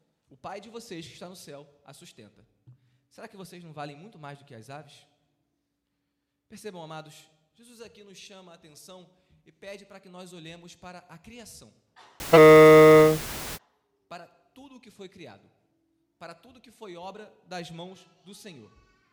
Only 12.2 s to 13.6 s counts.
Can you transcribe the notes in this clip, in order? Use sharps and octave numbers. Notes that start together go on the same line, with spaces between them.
E3
D#3